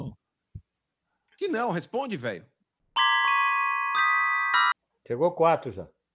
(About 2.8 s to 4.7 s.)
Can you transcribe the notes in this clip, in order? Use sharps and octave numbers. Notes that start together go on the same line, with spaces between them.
A#5 C6 D6 G#6 B6
C#6 D#7
D#6 G6 B6
B5 D6 E6 F6 G6 A#6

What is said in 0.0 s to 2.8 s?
Véio. Que não, responde, velho.